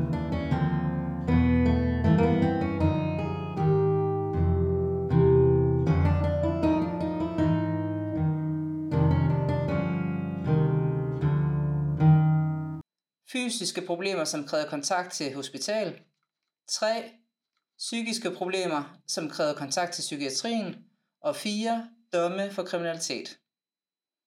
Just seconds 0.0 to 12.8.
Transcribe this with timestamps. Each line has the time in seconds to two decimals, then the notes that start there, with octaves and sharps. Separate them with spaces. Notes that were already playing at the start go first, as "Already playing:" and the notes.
Already playing: D#2 C#3 E3
0.13 D4
0.32 C#4
0.51 D#2 D3 F3 C4
1.27 E2 B2 B3
1.66 A3
2.04 G2 E3 A3
2.18 A#3
2.23 B3
2.42 C4
2.61 C#4
2.80 F#2 D3 F3 D#4
3.19 G#4
3.56 G#2 D#3 G4
4.33 F2 C3 E3
5.09 E2 C3 E3
5.86 F2 D3 F3 C#4
6.05 D4
6.24 D4
6.43 E4
6.62 A2 F3 D#4
6.82 D4
7.00 D#4
7.20 E4
7.38 G#2 E3 D#4
8.15 F#2 D#3
8.91 F2 C3 D#3 D4
9.11 C#4
9.30 D4
9.49 D4
9.68 G2 D3 F3 C#4
10.44 D2 C3 D#3
11.21 D2 D3 F3
11.97 F#2 D#3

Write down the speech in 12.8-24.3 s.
Fysiske problemer, som krævede kontakt til hospital. 3 psykiske problemer, som krævede kontakt til psykiatrien, og 4. Domme for kriminalitet.